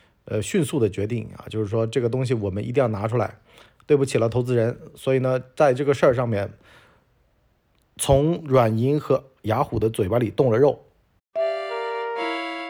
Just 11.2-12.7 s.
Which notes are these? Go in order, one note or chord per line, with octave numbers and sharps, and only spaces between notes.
G4 D5 E5 F5
A#4
E4 C#5 F5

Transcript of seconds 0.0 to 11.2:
呃，迅速的决定啊，就是说这个东西我们一定要拿出来，对不起了投资人。所以呢，在这个事儿上面，从软银和雅虎的嘴巴里动了肉，